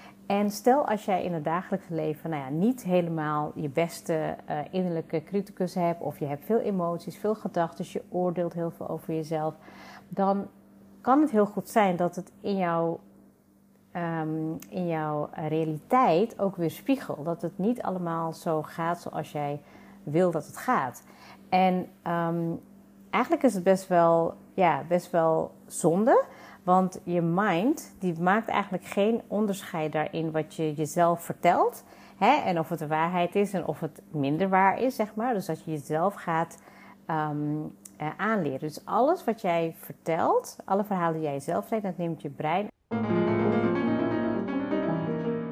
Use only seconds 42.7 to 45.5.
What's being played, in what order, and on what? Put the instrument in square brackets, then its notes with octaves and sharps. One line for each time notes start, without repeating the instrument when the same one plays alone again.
[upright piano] A2 [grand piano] A#3
[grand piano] G#3
[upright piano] F3
[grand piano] G#3
[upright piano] A2 [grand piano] A3
[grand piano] A#3
[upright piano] G#3
[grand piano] A#3
[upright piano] F3 [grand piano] C4
[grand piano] C#4
[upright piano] A#2
[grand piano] D#4
[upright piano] A#2 [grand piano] E4
[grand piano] D#4
[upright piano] A#2
[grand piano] E4
[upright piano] G3
[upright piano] C4 [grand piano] C#4
[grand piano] D4
[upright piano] G3 [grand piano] D#4
[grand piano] E4
[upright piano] E3
A#3
A#3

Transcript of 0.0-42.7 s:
En stel als jij in het dagelijkse leven nou ja, niet helemaal je beste uh, innerlijke criticus hebt, of je hebt veel emoties, veel gedachten, je oordeelt heel veel over jezelf, dan kan het heel goed zijn dat het in jouw, um, in jouw realiteit ook weer spiegelt. Dat het niet allemaal zo gaat zoals jij wil dat het gaat. En um, eigenlijk is het best wel, ja, best wel zonde. Want je mind die maakt eigenlijk geen onderscheid daarin wat je jezelf vertelt. Hè? En of het de waarheid is en of het minder waar is, zeg maar. Dus dat je jezelf gaat um, uh, aanleren. Dus alles wat jij vertelt, alle verhalen die jij zelf zegt, dat neemt je brein